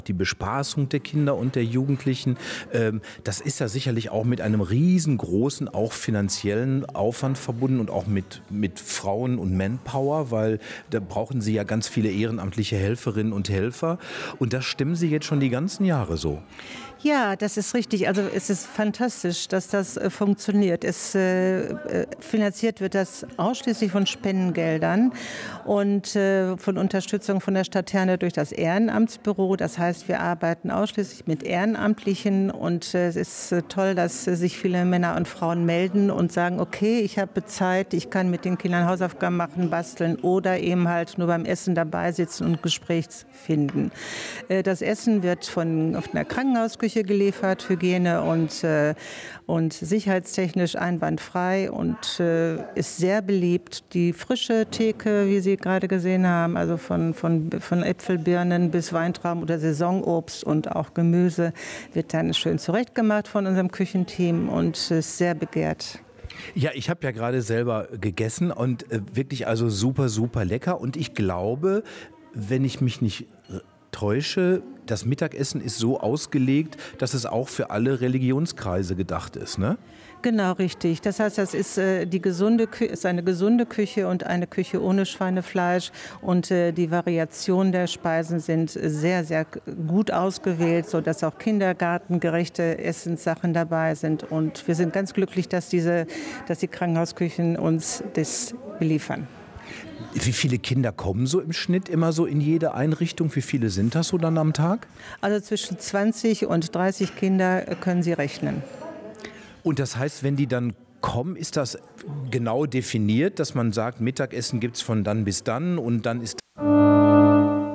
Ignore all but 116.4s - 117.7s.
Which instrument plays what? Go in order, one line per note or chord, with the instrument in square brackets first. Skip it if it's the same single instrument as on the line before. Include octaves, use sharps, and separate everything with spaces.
[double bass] G#2 D4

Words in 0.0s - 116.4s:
die Bespaßung der Kinder und der Jugendlichen. Ähm, das ist ja sicherlich auch mit einem riesengroßen, auch finanziellen Aufwand verbunden und auch mit, mit Frauen und Manpower, weil da brauchen Sie ja ganz viele ehrenamtliche Helferinnen und Helfer. Und das stimmen Sie jetzt schon die ganzen Jahre so. Ja, das ist richtig. Also es ist fantastisch, dass das äh, funktioniert. Es äh, äh, finanziert wird das ausschließlich von Spendengeldern und äh, von Unterstützung von der Stadt Herne durch das Ehrenamtsbüro. Das heißt, wir arbeiten ausschließlich mit Ehrenamtlichen und äh, es ist äh, toll, dass sich viele Männer und Frauen melden und sagen, okay, ich habe Zeit, ich kann mit den Kindern Hausaufgaben machen, basteln oder eben halt nur beim Essen dabei sitzen und Gespräch finden. das Essen wird von auf einer Krankenhausküche Küche geliefert, Hygiene und, und sicherheitstechnisch einwandfrei und ist sehr beliebt. Die frische Theke, wie Sie gerade gesehen haben, also von, von, von Äpfelbirnen bis Weintrauben oder Saisonobst und auch Gemüse, wird dann schön zurechtgemacht von unserem Küchenteam und ist sehr begehrt. Ja, ich habe ja gerade selber gegessen und äh, wirklich also super, super lecker. Und ich glaube, wenn ich mich nicht täusche, das Mittagessen ist so ausgelegt, dass es auch für alle Religionskreise gedacht ist, ne? Genau, richtig. Das heißt, das ist, äh, die gesunde, ist eine gesunde Küche und eine Küche ohne Schweinefleisch. Und äh, die Variationen der Speisen sind sehr, sehr gut ausgewählt, sodass auch kindergartengerechte Essenssachen dabei sind. Und wir sind ganz glücklich, dass, diese, dass die Krankenhausküchen uns das beliefern. Wie viele Kinder kommen so im Schnitt immer so in jede Einrichtung? Wie viele sind das so dann am Tag? Also zwischen 20 und 30 Kinder können Sie rechnen. Und das heißt, wenn die dann kommen, ist das genau definiert, dass man sagt, Mittagessen gibt es von dann bis dann und dann ist